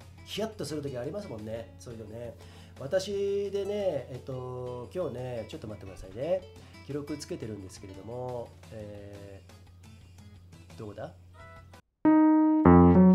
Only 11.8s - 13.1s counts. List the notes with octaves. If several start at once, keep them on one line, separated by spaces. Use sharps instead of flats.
D#4
F2
F#3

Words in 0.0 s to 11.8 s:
ヒヤッとする時ありますもんね。そういうのね。私でねえっと今日ねちょっと待ってくださいね。記録つけてるんですけれども、えー、どこだ？